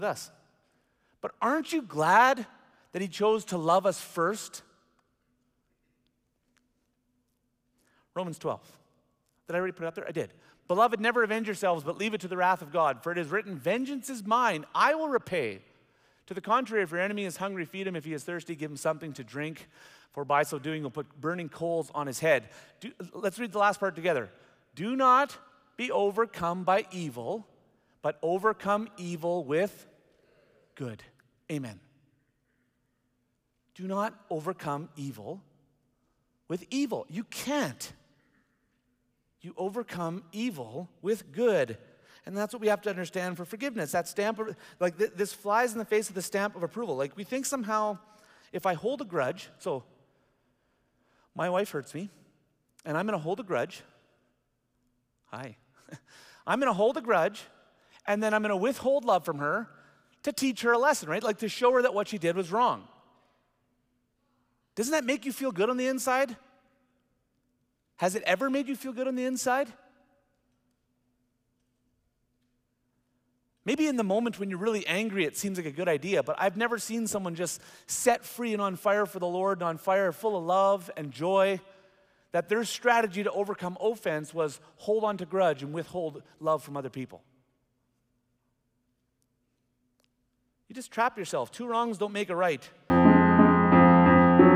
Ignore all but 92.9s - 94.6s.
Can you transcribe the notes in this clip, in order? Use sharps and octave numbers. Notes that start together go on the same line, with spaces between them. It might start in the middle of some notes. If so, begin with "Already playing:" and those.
Already playing: F2
G#3
G#3
F2
F2
F#3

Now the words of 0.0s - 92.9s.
us. But aren't you glad that he chose to love us first? Romans 12. Did I already put it up there? I did. Beloved, never avenge yourselves, but leave it to the wrath of God. For it is written, Vengeance is mine, I will repay. To the contrary, if your enemy is hungry, feed him. If he is thirsty, give him something to drink. For by so doing, you'll put burning coals on his head. Do, let's read the last part together. Do not be overcome by evil, but overcome evil with good. Amen. Do not overcome evil with evil. You can't. You overcome evil with good. And that's what we have to understand for forgiveness. That stamp, of, like th- this flies in the face of the stamp of approval. Like we think somehow, if I hold a grudge, so my wife hurts me, and I'm going to hold a grudge. Hi. I'm going to hold a grudge, and then I'm going to withhold love from her to teach her a lesson, right? Like to show her that what she did was wrong. Doesn't that make you feel good on the inside? Has it ever made you feel good on the inside? Maybe in the moment when you're really angry, it seems like a good idea, but I've never seen someone just set free and on fire for the Lord and on fire, full of love and joy, that their strategy to overcome offense was hold on to grudge and withhold love from other people. You just trap yourself. Two wrongs don't make a right.